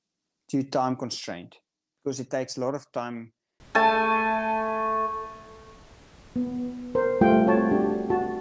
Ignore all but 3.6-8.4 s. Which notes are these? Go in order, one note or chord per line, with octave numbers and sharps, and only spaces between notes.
A3 G#5 A5
B3
A#4 C5
G3 A3 F4 G5
C4 F#4 C#5 F#5 A5
D4 G4
F#4 A5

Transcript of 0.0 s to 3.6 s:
too time constrained because it takes a lot of time